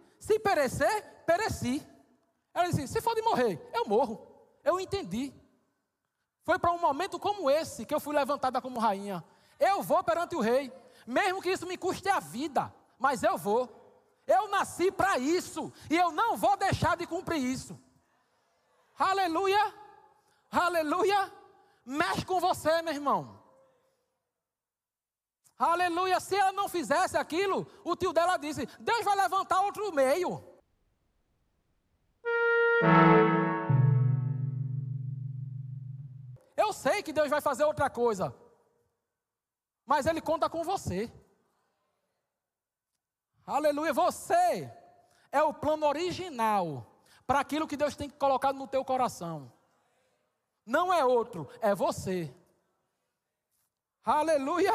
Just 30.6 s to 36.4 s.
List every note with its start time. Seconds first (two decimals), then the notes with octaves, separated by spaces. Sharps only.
32.26 A#4
32.82 E3 F#3 A3 A4
33.69 B2 D3